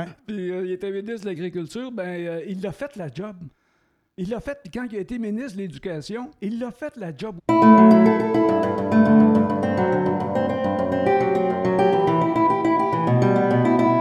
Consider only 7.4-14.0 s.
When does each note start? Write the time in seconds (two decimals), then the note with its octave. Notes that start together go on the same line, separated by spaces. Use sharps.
7.49 E4
7.62 A3
7.77 F#3
7.91 E4
8.06 A4
8.20 A4
8.34 E4
8.49 G2
8.63 G2
8.78 G2
8.92 A3
9.05 D3
9.20 G2
9.35 G2
9.50 G2
9.63 C4
9.77 F#3
9.92 D3
10.06 G2
10.20 G2
10.35 C4
10.49 C4
10.64 G2
10.79 F#2
10.92 C4
11.06 G4
11.20 F#3
11.35 C4
11.50 F#2
11.65 F#3
11.79 G4
11.93 E3
12.07 E3
12.21 E4
12.36 E4
12.50 G4
12.65 E4
12.79 G4
12.92 E3
13.07 B2
13.22 G3
13.36 B3
13.51 B2
13.65 E4
13.79 E4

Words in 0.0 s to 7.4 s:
Puis euh, il était ministre de l'Agriculture, ben il l'a fait la job. Il l'a fait, quand il a été ministre de l'Éducation, il l'a fait la job